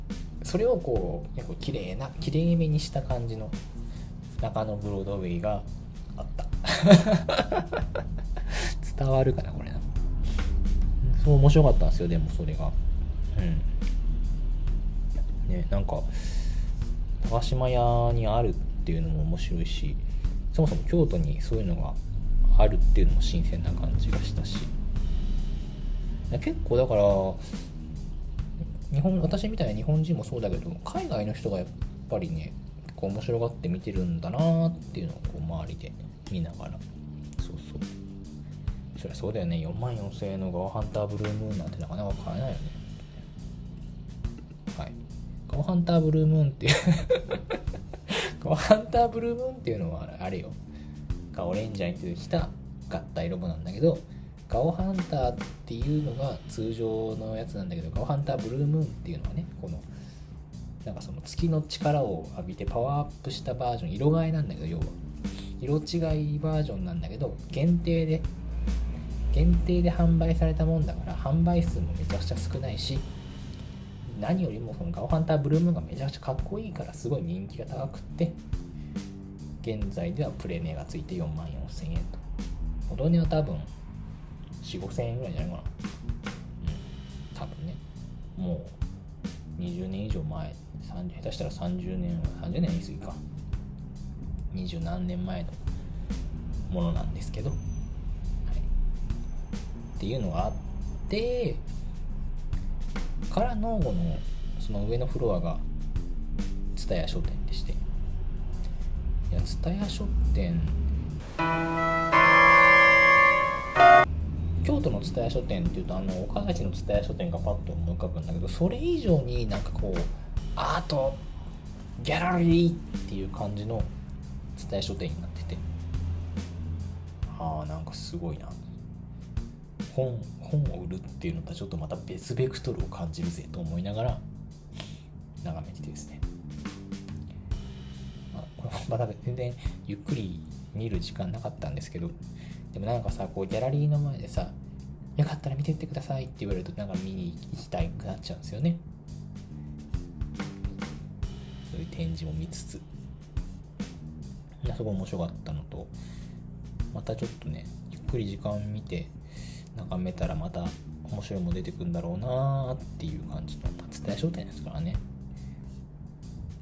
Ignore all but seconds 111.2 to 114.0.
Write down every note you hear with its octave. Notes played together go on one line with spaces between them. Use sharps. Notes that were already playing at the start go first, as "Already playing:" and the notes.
E3
E5
G#2 E3 C#5 D5 C6
C3 F#4 D#5 F5